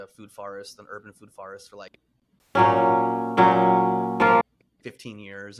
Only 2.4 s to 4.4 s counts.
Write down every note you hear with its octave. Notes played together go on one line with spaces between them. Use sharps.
A#2 F#3 C#4
A#2 F#3 C#4
F3 A#3 F4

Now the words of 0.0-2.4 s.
a food forest, an urban food forest, for like